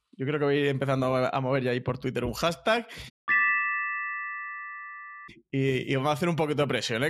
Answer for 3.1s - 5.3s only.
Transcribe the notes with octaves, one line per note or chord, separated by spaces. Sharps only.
D6 A6 B6 E7